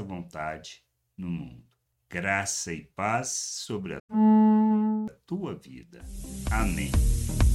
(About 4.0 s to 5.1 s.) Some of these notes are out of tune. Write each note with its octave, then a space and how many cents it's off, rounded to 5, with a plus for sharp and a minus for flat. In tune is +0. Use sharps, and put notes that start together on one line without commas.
A3 -30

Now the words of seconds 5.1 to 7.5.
tua vida. Amém.